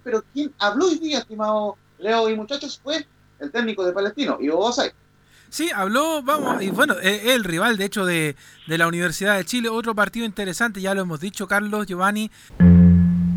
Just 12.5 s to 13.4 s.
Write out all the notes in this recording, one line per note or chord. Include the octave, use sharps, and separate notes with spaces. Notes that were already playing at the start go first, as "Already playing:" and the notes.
F2 F3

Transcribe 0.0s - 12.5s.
pero quien habló hoy día, estimado Leo y muchachos, fue el técnico de Palestino, Ivo Bosay. Sí, habló, vamos, y bueno, el rival de hecho de, de, la Universidad de Chile, otro partido interesante, ya lo hemos dicho Carlos, Giovanni,